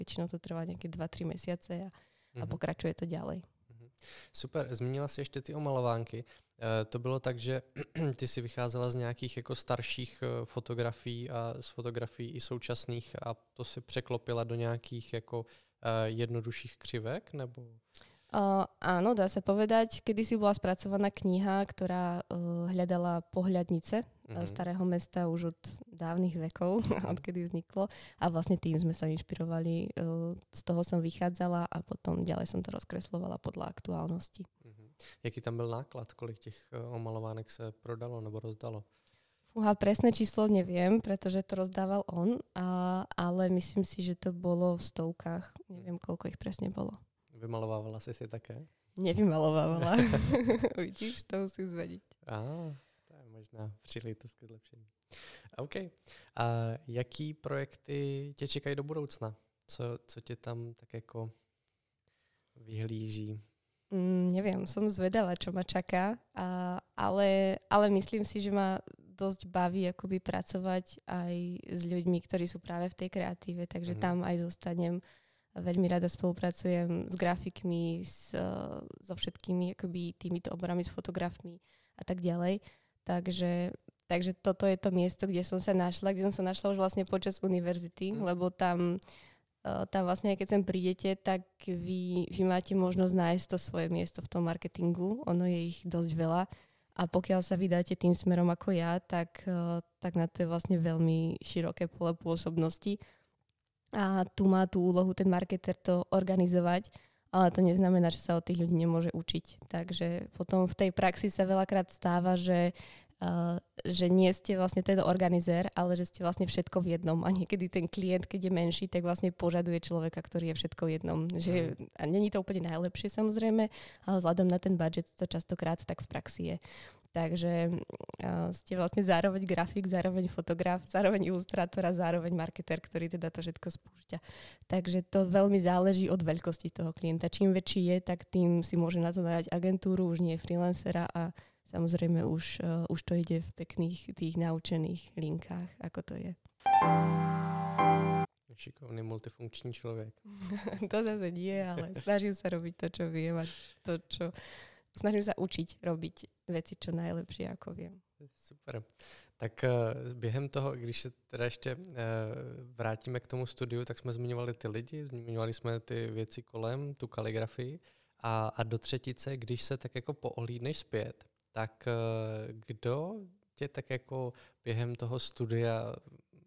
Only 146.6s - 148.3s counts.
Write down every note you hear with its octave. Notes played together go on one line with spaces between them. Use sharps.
G5
A5
G2 E3 G3 G5 C6
G2 E3 G3 G5 C6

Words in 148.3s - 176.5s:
Šikovný multifunkční člověk. to zase nie, ale snažím sa robiť to, čo viem a to, čo... Snažím sa učiť robiť veci čo najlepšie, ako viem. Super. Tak uh, během toho, když se teda ještě uh, vrátíme k tomu studiu, tak jsme zmiňovali ty lidi, zmiňovali jsme ty věci kolem, tu kaligrafii. A, a do třetice, když se tak jako poohlídneš zpět, tak uh, kdo tě tak jako během toho studia